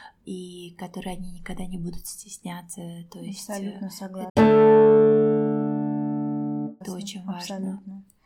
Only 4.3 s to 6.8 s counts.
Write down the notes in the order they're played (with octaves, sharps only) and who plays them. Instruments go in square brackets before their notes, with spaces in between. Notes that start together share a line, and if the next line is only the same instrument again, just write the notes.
[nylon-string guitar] D3 A3 A5